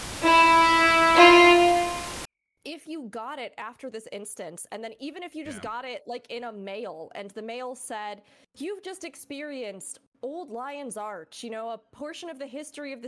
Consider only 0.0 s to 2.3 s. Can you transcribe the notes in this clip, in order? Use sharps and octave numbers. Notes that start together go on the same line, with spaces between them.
E4
F4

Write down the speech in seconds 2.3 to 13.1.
if you got it after this instance, and then even if you just Yeah. got it like in a mail, and the mail said, You've just experienced Old Lion's Arch, you know, a portion of the history of the